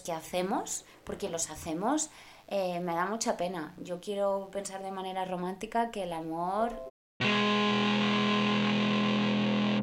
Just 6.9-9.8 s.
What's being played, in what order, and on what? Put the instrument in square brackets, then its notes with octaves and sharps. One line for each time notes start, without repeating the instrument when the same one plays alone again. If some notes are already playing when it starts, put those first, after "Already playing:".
[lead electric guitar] B2 G#3